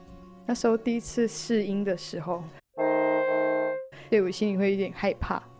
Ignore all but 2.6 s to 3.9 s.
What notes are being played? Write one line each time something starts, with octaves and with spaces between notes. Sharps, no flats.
D#3 A3 D#4 C5
D#3 A3 D#4